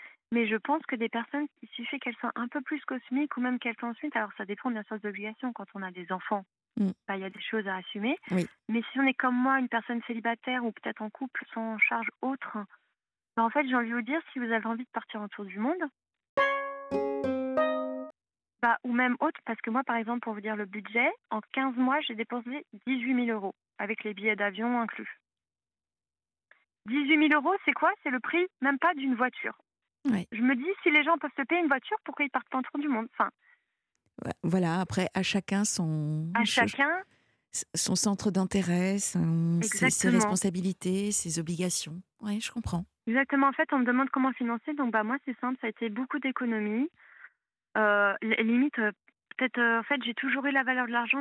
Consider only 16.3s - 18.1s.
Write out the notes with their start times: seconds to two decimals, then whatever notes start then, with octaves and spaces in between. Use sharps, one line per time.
16.37 C#5 C6
16.91 C#4 G#4
17.24 C4 C5
17.57 D#5